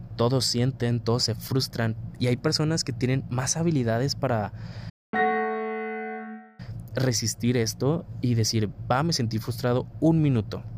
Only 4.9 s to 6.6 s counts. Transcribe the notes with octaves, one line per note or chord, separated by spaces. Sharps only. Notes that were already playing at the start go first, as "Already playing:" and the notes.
A3 F#5 A#6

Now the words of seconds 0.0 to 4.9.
todos sienten, todos se frustran y hay personas que tienen más habilidades para